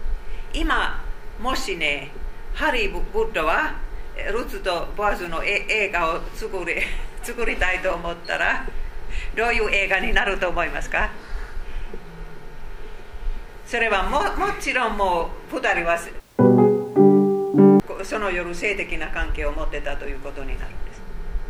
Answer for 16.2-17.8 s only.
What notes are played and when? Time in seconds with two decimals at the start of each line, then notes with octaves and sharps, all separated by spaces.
16.39 B2 G3 B4
16.58 G#4
16.96 D3 G3 G4
17.54 D3 G3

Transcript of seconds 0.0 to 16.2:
今もしねハリー・ブッドはルツとボアズの映画を作り作りたいと思ったらどういう映画になると思いますか？それはももちろんもう2人は